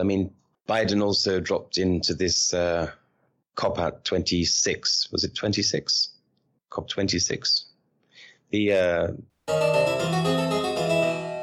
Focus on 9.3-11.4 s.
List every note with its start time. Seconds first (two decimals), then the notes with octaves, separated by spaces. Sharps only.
9.48 D#3 C#4
9.61 D4
9.74 C3 D4
9.87 E4
9.99 E3 F4
10.13 F#4
10.25 C4 G#4
10.38 A4
10.51 G#3 G#4
10.64 F#4
10.76 E3 F4
10.89 E4
11.02 B2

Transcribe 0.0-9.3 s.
I mean, Biden also dropped into this uh, COP at 26. Was it 26? COP 26. The uh,